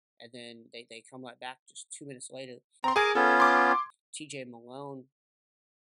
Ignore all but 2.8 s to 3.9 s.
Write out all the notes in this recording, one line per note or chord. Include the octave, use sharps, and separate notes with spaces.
C4 A#5 C6
G#4 A#4 G#5 D6 G#6
B3 C#4 F4 A4
C6 D6